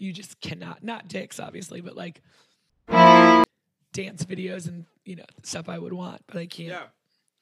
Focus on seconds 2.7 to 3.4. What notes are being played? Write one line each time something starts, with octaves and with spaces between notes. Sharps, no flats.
F3 A#3 E4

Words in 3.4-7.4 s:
dance videos and, you know, stuff I would want, but I can't, Yeah.